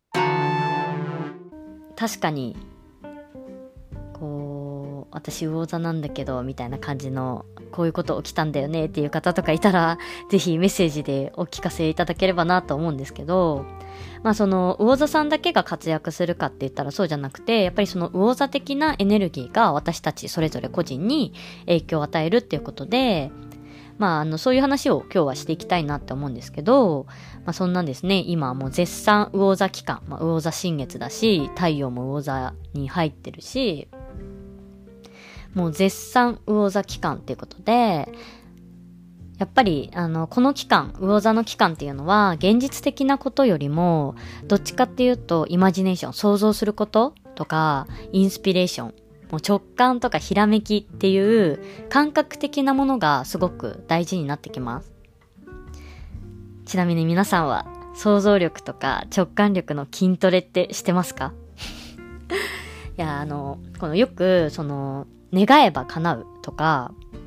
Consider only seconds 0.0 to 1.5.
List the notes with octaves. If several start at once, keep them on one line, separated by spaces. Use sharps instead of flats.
D3 E3 F3 F#4 A5 A#5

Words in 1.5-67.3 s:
確かに私魚座なんだけどみたいな感じのこういうこと起きたんだよねっていう方とかいたらぜひメッセージでお聞かせいただければなと思うんですけどまあその魚座さんだけが活躍するかって言ったらそうじゃなくて、やっぱりその魚座的なエネルギーが私たちそれぞれ個人に影響を与えるっていうことで、まあ、あの、そういう話を今日はしていきたいなって思うんですけど、まあ、そんなんですね、今はもう絶賛魚座期間、まあ、魚座新月だし、太陽も魚座に入ってるし、もう絶賛魚座期間っていうことで、やっぱり、あの、この期間、魚座の期間っていうのは、現実的なことよりも、どっちかっていうと、イマジネーション、想像することとか、インスピレーション、もう直感とかひらめきっていう感覚的なものがすごく大事になってきます。ちなみに皆さんは想像力とか直感力の筋トレってしてますか？いや、あの、このよく、その、願えば叶うとか、